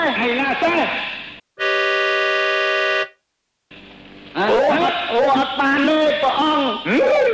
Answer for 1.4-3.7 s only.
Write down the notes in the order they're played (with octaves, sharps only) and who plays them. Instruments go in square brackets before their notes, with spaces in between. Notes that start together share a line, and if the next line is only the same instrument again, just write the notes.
[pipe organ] G4 B4 C#5 D#5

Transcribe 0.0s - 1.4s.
ហើយណាសែ